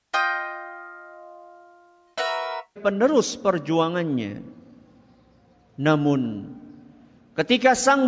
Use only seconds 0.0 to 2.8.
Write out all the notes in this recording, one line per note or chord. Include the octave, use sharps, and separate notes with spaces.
F4 D#5 G5 D#6
F#4 A#4 B4 E5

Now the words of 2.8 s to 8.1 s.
penerus perjuangannya. Namun ketika sang